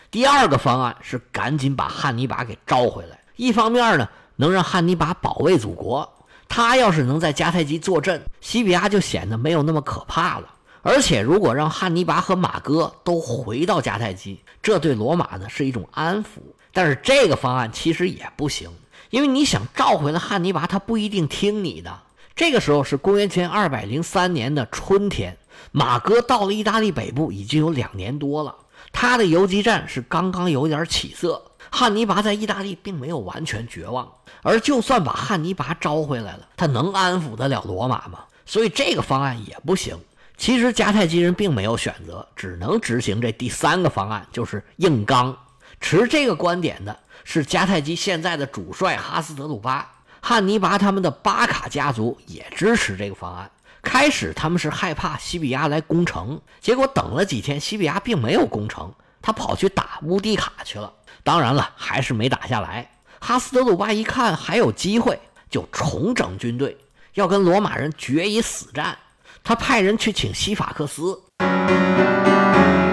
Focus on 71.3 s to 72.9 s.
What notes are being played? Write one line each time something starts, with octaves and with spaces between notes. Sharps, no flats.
G2 F#3 C#4
G2 F#3 C#4
B2 G3 D4 F#4
B2 G3 D4 F#4
E2 C#3 F#3 C#4